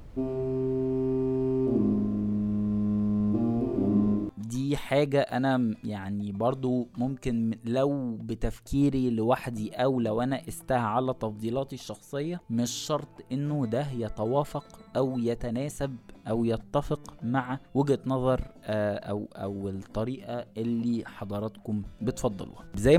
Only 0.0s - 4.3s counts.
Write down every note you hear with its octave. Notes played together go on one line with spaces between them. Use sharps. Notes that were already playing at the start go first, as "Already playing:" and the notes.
C3
A#2
G#2
A#2
C3
G2
G#2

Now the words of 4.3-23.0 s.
دي حاجة أنا يعني برضو ممكن لو بتفكيري لوحدي أو لو أنا استهى على تفضيلاتي الشخصية مش شرط إنه ده يتوافق أو يتناسب أو يتفق مع وجهة نظر آه، أو أو الطريقة اللي حضراتكم بتفضلوها. زي